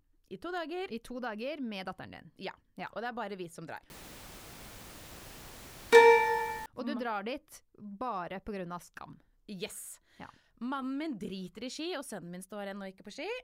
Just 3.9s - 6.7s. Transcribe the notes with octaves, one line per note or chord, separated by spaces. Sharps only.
A#4 A5